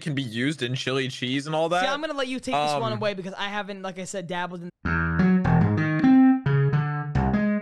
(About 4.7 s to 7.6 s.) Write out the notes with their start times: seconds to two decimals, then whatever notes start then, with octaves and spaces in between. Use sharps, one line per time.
4.85 E2
5.19 F#3
5.44 E1
5.61 G#2
5.77 D#3
6.04 C4
6.46 C#3
6.73 D3
7.15 C2
7.33 G#3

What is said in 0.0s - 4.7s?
can be used in chili cheese and all that. See, I'm gonna let you take this one Um, away because I haven't, like I said, dabbled in